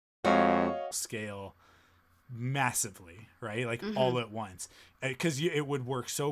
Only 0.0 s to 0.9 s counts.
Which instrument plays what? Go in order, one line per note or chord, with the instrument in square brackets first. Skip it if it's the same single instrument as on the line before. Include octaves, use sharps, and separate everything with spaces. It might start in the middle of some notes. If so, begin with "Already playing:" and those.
[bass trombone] F2 [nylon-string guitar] G#3 C4 [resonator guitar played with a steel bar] F#4 [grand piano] C#5 D#5 F5